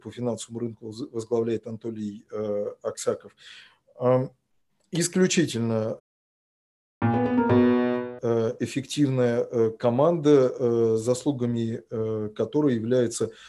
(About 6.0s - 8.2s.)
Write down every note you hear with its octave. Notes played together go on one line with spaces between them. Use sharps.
A#2
B3
B3
A#3
B2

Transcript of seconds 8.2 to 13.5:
э, эффективная э, команда, э, заслугами которой является